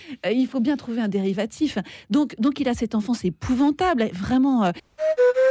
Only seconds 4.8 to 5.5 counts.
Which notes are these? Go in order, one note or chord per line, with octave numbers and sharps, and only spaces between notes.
D#5
B4
C5